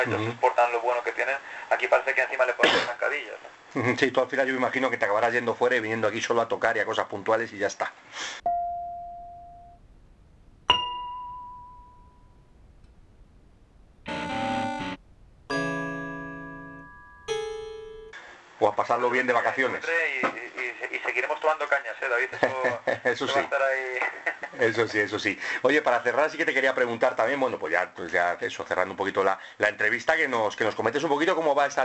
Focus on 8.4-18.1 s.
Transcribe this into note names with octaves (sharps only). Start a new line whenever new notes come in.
F5
B5 F7
F2 A#3 D4 D#4 C#5
A2 B3 C4 C#5 G5
A#2 F#3 C#4
C#3 E3 B5 D6 G#6
G#4 A4 G#5